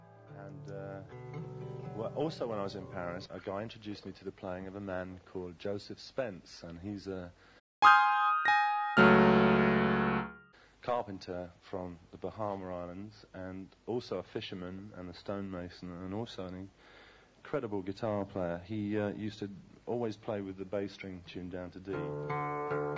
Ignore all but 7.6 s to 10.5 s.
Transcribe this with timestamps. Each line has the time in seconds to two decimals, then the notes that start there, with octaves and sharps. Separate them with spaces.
7.82 G#5 C6 D#6 F6 G6
8.45 G#5 A#6
8.97 C#2 F#3 A3 F6